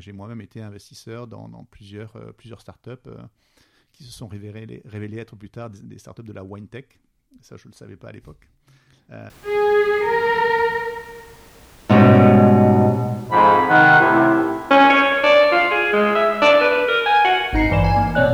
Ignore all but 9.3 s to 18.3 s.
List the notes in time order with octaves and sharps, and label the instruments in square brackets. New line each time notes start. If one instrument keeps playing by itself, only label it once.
[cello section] G#4
A#4
[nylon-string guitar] G#2 B2 G3 C#4
[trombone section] F2 G#2 [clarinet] B5
[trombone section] C3 D#3 [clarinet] F#5
[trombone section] A2 C3 [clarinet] E4
[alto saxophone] C#4
C#5
D5
F4
G#4
G#3
E5
D5
B4
A#4
G#5
F#5
[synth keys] G#1 G#2 D#4 A#5 C7 C#7
G2 E3 C5 D5 E7
G#5
A#3
B2 C4 C#5 D5 F#6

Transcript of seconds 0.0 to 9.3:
J'ai moi-même été investisseur dans, plusieurs, euh, plusieurs startups qui se sont révélées, révélées être plus tard des, startups de la wine tech. Ça, je ne le savais pas à l'époque.